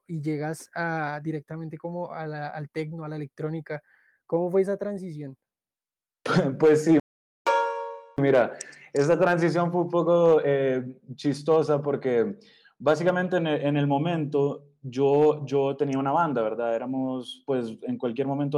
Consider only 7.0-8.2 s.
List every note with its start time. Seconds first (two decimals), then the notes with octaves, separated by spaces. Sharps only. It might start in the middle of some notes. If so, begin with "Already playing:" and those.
7.47 A#4 C#5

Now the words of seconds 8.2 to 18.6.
mira, esa transición fue un poco eh, chistosa porque básicamente en el, momento yo, yo tenía una banda, ¿verdad? Éramos, pues en cualquier momento